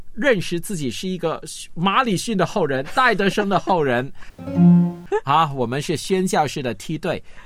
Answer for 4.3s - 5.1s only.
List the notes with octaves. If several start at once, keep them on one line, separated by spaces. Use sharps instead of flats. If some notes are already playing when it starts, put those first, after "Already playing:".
C4
C#4
F3